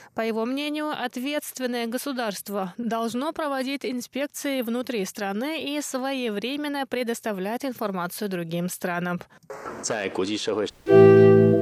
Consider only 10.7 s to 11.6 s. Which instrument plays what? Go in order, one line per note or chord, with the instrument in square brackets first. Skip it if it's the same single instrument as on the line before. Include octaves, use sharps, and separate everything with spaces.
[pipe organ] A2 E3 A3 [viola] G4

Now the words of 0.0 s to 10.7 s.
По его мнению, ответственное государство должно проводить инспекции внутри страны и своевременно предоставлять информацию другим странам.